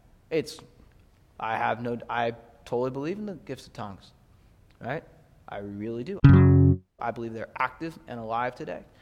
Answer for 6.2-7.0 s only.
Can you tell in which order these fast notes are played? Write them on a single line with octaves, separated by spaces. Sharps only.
C#3 F#2 F#3